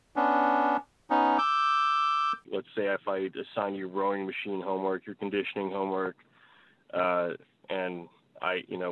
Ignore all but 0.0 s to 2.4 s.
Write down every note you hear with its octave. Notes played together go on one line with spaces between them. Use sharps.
B3 C#4 D4
B3 C#4 D#4
D6 E6 G6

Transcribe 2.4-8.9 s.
let's say if I assign you rowing machine homework, your conditioning homework, uh, and I, you know,